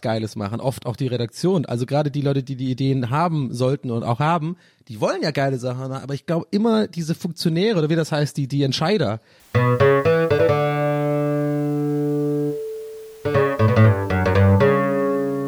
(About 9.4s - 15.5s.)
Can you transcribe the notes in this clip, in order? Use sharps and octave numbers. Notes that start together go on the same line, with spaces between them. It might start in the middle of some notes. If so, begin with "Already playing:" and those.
B2
C#3
E3
D3
E3
D3
D3
C#3
A2
B2
A2
G2
F#2
F#2
G2
C#3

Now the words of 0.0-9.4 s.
Geiles machen, oft auch die Redaktion. Also gerade die Leute, die die Ideen haben sollten und auch haben, die wollen ja geile Sachen, aber ich glaube immer diese Funktionäre oder wie das heißt, die, die Entscheider,